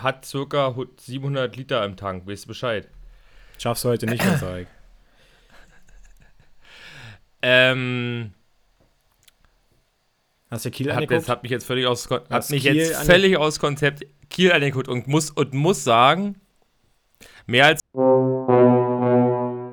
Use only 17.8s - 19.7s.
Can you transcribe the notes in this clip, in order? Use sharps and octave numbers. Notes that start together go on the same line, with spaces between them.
C3
B2
B2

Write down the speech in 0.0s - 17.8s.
hat circa 700 Liter im Tank. Weißt du Bescheid? Schaffst du heute nicht mehr, sag Ähm, Hast du Kiel hat, angeguckt? jetzt, hat mich jetzt völlig aus, hat Hast mich Kiel jetzt völlig aus Konzept Kiel angeguckt und muss, und muss sagen, mehr als